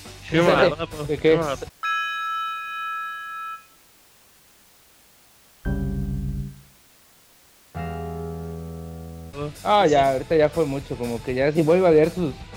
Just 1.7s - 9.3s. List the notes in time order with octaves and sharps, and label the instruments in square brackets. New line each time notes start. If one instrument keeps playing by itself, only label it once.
[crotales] E6 G#6 D#7
[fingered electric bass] F#1 C2 [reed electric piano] C#3 G3 G6
[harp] E2 G3 G#3 F5 A#6 E7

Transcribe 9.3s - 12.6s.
Ah, ya, ahorita ya fue mucho, como que ya si vuelvo a leer sus